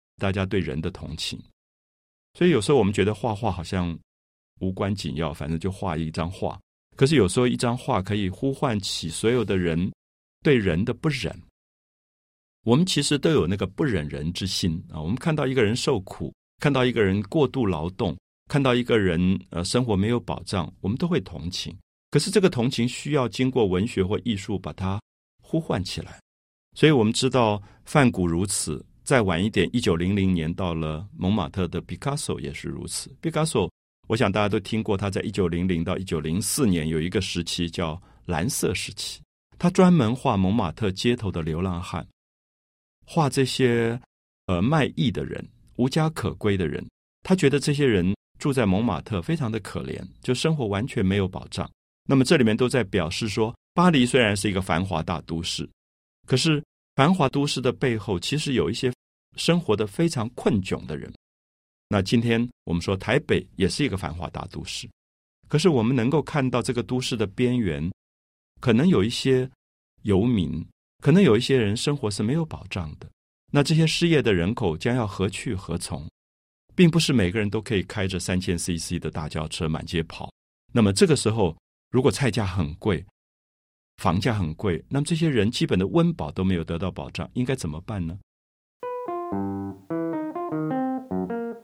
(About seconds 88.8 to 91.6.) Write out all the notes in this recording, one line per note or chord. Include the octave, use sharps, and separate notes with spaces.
B4
F4
G2
E3
D#4
F4
D#3
C4
F#2
A#3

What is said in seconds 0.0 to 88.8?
大家对人的同情。所以有时候我们觉得画画好像无关紧要，反正就画一张画。可是有时候一张画可以呼唤起所有的人对人的不忍。我们其实都有那个不忍人之心啊。我们看到一个人受苦。看到一个人过度劳动，看到一个人呃生活没有保障，我们都会同情。可是这个同情需要经过文学或艺术把它呼唤起来。所以我们知道梵谷如此，再晚一点，一九零零年到了蒙马特的毕加索也是如此。毕加索，我想大家都听过，他在一九零零到一九零四年有一个时期叫蓝色时期，他专门画蒙马特街头的流浪汉，画这些呃卖艺的人。无家可归的人，他觉得这些人住在蒙马特非常的可怜，就生活完全没有保障。那么这里面都在表示说，巴黎虽然是一个繁华大都市，可是繁华都市的背后，其实有一些生活的非常困窘的人。那今天我们说台北也是一个繁华大都市，可是我们能够看到这个都市的边缘，可能有一些游民，可能有一些人生活是没有保障的。那这些失业的人口将要何去何从？并不是每个人都可以开着三千 CC 的大轿车满街跑。那么这个时候，如果菜价很贵，房价很贵，那么这些人基本的温饱都没有得到保障，应该怎么办呢？